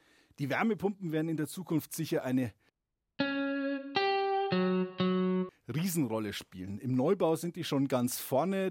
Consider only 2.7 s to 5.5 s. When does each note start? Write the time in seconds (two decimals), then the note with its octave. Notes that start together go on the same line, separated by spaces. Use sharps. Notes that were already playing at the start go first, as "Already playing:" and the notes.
3.20 C#4
3.96 G4
4.52 F#3
5.00 F#3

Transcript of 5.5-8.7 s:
Riesenrolle spielen. Im Neubau sind die schon ganz vorne.